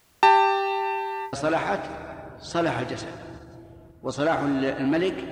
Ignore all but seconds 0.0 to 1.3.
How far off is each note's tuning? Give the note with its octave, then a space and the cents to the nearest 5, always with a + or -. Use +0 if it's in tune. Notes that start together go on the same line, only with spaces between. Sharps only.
G4 +0 A5 +25